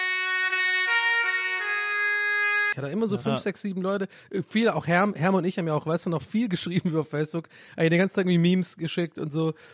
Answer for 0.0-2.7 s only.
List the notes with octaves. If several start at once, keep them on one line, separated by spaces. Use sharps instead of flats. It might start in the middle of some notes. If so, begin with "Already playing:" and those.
Already playing: F#4
F#4
A#4
F#4
G#4